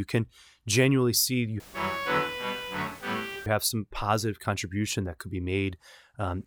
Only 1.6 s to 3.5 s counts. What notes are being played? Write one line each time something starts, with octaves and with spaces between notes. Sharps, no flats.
F#2 E3 G3 C#5
E2 D3 F#3 B3 B4
B2 G3 B3
F#2 D3 A3 C#4
A2 G3 B3 G4